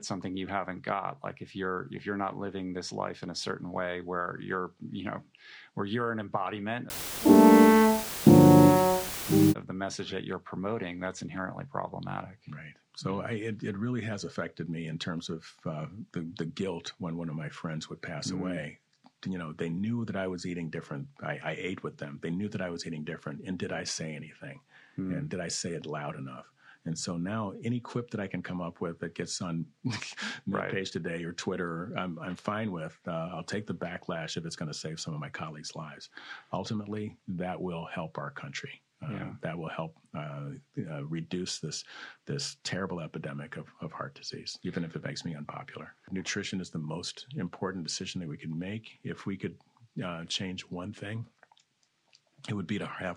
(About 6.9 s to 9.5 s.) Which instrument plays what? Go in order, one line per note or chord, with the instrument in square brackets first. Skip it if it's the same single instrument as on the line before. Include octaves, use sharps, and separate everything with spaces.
[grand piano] G3 A#3 D4 [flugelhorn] A3
[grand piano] G2 D3 F3 A#3 [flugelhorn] F#3
[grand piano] G#2 D#3 G3